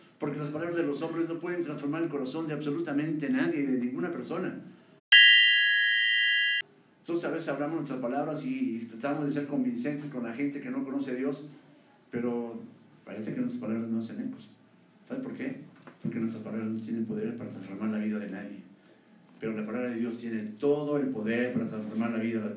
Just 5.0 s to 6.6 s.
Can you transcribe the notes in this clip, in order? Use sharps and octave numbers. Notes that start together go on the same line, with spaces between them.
G#6 A#6 B6 F7 G7